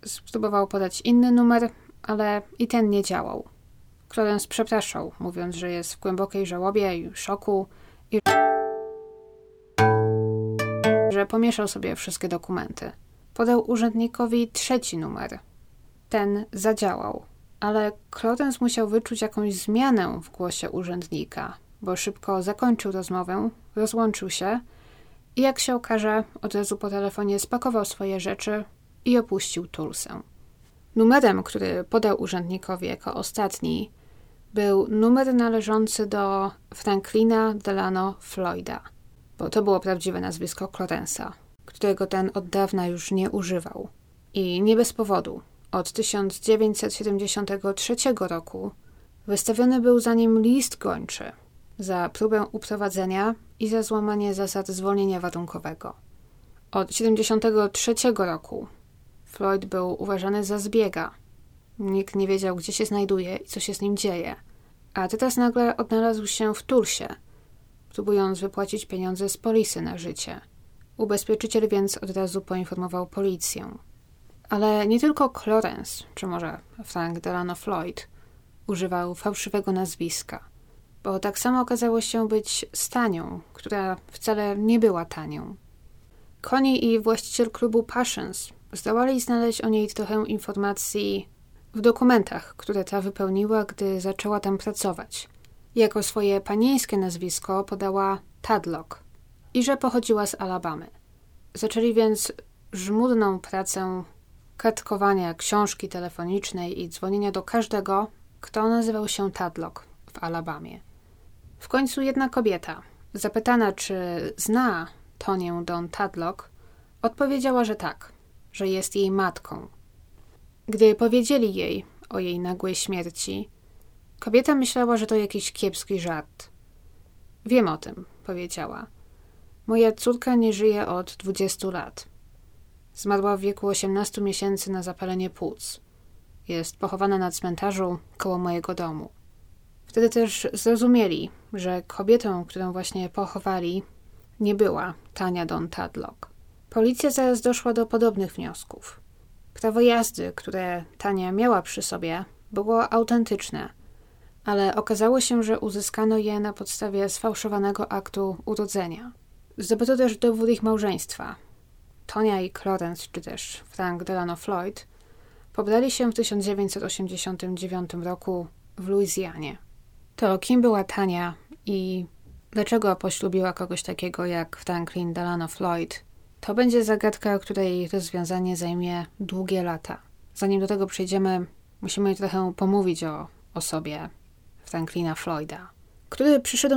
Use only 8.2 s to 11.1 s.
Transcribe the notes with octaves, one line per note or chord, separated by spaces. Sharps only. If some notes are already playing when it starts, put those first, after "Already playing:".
G4 A4 E5
A2
D5
A3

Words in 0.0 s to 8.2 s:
spróbował podać inny numer, ale i ten nie działał. Clarence przepraszał, mówiąc, że jest w głębokiej żałobie i szoku i